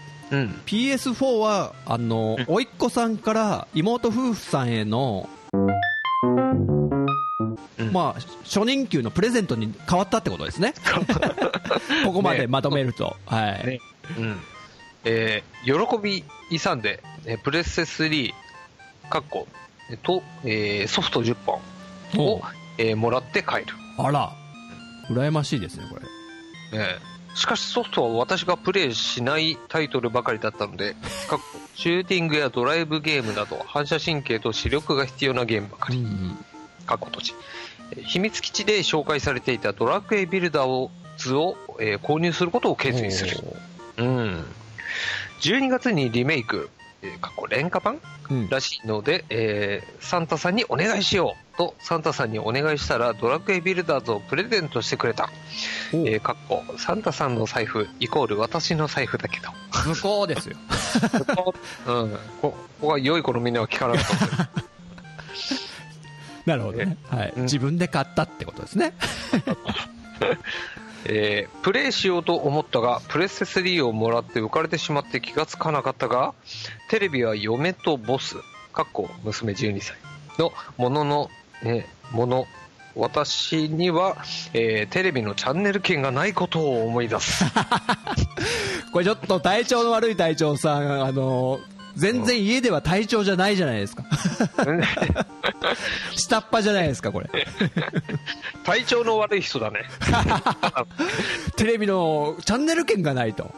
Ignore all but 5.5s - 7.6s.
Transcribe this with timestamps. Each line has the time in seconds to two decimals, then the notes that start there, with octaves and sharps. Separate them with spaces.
5.53 G2
5.68 F5
5.83 A6
6.05 C6
6.23 B2
6.37 C4
6.52 G1
6.68 D2
6.91 C#3
7.08 D#6
7.40 A2